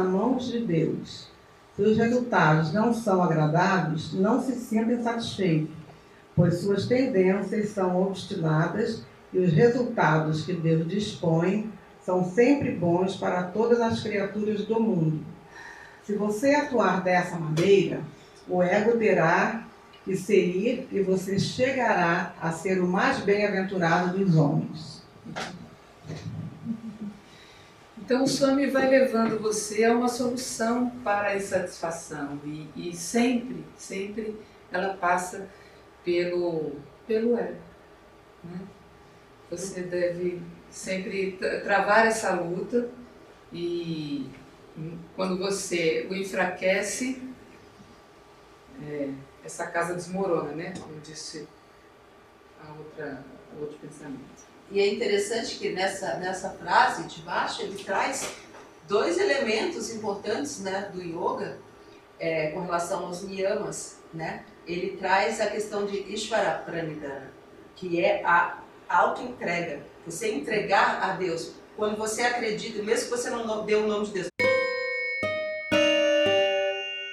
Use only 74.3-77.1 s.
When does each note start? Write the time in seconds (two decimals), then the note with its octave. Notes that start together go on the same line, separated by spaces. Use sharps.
74.39 B4 C5 A#6 C#7
75.23 D#5
75.72 D#4 D5 E5 F#6 D#7 F7
76.26 G4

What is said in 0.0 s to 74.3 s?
mãos de Deus. Se os resultados não são agradáveis, não se sinta satisfeito, pois suas tendências são obstinadas e os resultados que Deus dispõe são sempre bons para todas as criaturas do mundo. Se você atuar dessa maneira, o ego terá que se ir e você chegará a ser o mais bem-aventurado dos homens. Então o Swami vai levando você a uma solução para a insatisfação e, e sempre, sempre ela passa pelo, pelo ego. Né? Você deve sempre travar essa luta e quando você o enfraquece, é, essa casa desmorona, né? Como disse a outra, o outro pensamento. E é interessante que nessa, nessa frase de baixo ele traz dois elementos importantes né, do yoga é, com relação aos niyamas. Né? Ele traz a questão de Ishvara Pranidhana, que é a auto-entrega. Você entregar a Deus. Quando você acredita, mesmo que você não dê o nome de Deus,